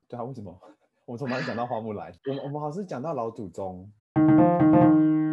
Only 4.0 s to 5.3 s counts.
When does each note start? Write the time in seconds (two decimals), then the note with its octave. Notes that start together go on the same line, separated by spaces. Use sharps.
4.16 D#3
4.28 D#3
4.38 F3
4.60 D#3
4.73 F3
4.81 D#3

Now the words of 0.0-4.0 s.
对啊，为什么？我们从哪里讲到花木兰？我们我们好像是讲到老祖宗。